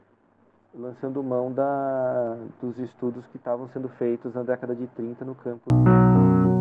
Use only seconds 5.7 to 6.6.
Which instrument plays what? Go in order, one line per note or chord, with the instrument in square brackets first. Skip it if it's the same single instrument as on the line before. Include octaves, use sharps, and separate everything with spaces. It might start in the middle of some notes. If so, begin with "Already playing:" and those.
Already playing: [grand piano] B1 [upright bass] B2
[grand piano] F#3
F#2
F#3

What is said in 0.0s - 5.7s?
lançando mão da, dos estudos que estavam sendo feitos na década de 30 no campo